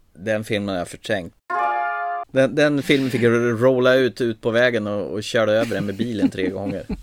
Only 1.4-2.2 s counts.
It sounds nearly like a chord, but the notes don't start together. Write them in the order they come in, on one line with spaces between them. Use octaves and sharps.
F4 G#4 D5 F5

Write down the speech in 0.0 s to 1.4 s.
den filmen har jag förträngt.